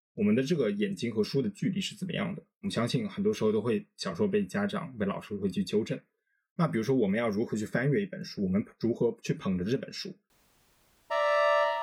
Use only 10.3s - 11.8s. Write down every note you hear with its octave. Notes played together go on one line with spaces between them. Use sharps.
D5 E5 A#5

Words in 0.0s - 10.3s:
我们的这个眼睛和书的距离是怎么样的。我们相信很多时候都会小时候被家长被老师会去纠正。那比如说我们要如何去翻阅一本书，我们如何去捧着这本书。